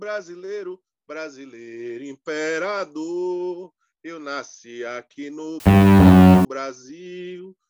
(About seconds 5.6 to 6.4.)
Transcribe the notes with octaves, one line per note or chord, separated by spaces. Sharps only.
G2
F#2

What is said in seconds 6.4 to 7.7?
Brasil,